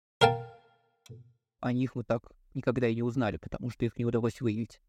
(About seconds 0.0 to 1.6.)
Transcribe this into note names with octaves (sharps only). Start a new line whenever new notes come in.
A#4 F5 G5 A5